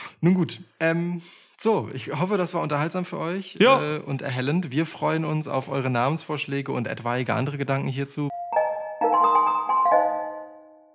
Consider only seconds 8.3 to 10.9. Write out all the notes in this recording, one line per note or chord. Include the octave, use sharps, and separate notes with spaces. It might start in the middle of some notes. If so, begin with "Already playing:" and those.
Already playing: F5
A#5
D#5 G#5
D#4 A#4 F5 A#5
G#5 C6
A#5 D#6
G#5 C6
A#5 D#6
G#5 C6
F5
D#4 C5 D#5 G#5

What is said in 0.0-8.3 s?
Nun gut. Ähm, so, ich hoffe, das war unterhaltsam für euch Ja. äh, und erhellend. Wir freuen uns auf eure Namensvorschläge und etwaige andere Gedanken hierzu.